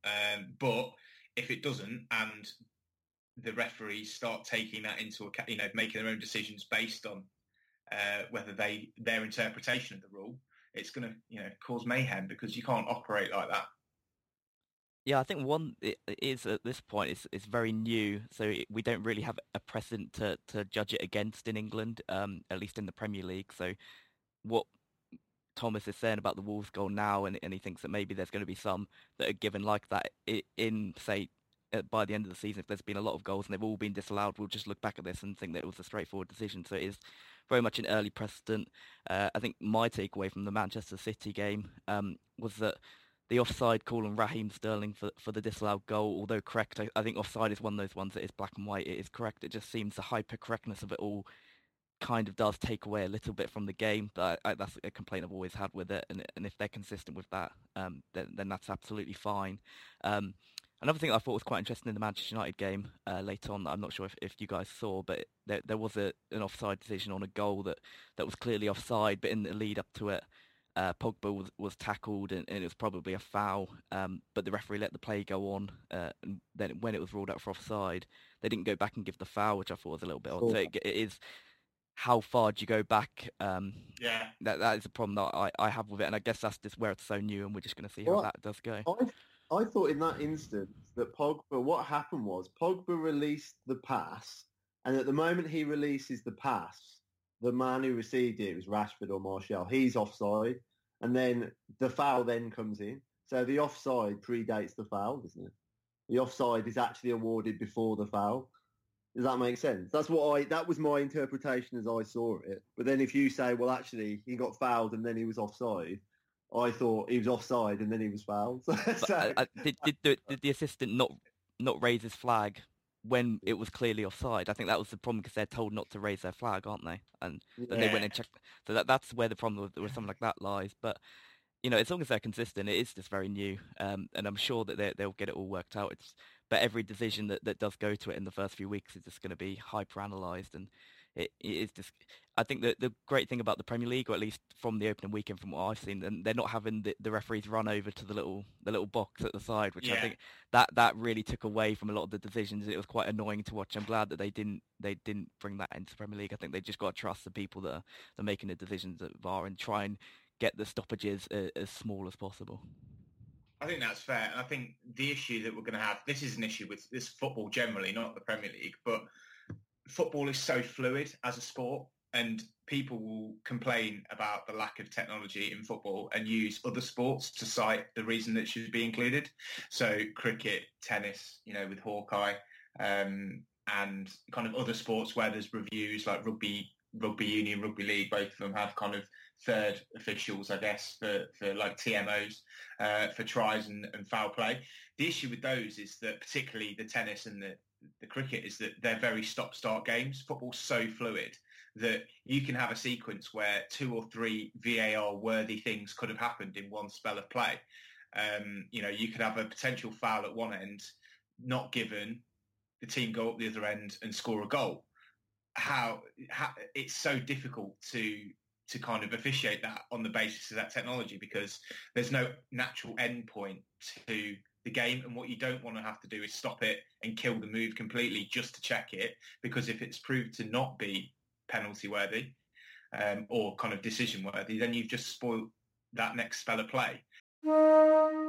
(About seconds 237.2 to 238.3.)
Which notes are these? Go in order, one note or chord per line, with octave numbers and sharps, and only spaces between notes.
D#4